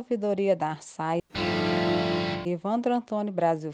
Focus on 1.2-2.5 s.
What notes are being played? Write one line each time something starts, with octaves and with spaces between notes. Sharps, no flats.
D1 G2 D3 F3 G3 A3 D#4 F4